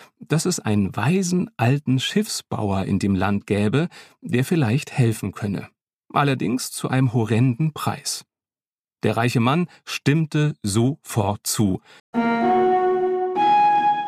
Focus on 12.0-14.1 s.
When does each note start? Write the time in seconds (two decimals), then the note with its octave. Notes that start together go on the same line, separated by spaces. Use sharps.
12.15 A#3
12.45 F#4
13.37 G#5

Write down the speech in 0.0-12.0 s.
dass es einen weisen alten Schiffsbauer in dem Land gäbe, der vielleicht helfen könne. Allerdings zu einem horrenden Preis. Der reiche Mann stimmte sofort zu,